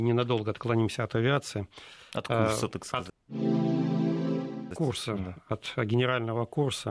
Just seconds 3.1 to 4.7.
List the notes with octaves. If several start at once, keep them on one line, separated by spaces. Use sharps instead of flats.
C#3 E3 A3 C4 E4 G4